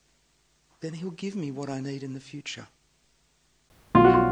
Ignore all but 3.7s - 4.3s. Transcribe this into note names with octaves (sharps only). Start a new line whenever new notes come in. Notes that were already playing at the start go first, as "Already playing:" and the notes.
B1 F4
F#4
F4